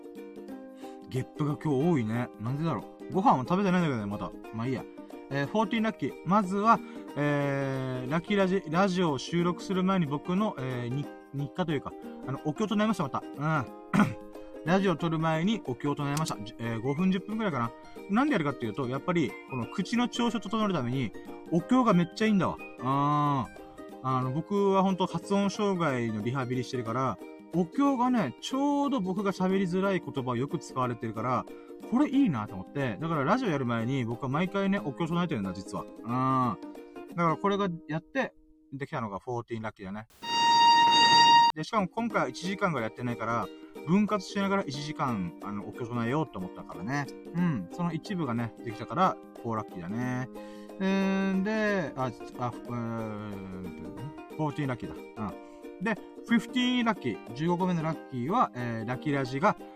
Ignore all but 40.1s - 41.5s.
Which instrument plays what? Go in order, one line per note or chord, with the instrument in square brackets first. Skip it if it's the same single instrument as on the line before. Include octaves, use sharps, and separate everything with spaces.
[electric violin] A#5
A#5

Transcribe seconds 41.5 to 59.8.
で、しかも今回は1時間ぐらいやってないから、分割しながら1時間、あの、お経唱えようと思ったからね。うん。その一部がね、できたから、4ラッキーだね。えーん、で、あ、あ、うーん、14ラッキーだ。うん。で、15ラッキー、15個目のラッキーは、えー、ラッキーラジが、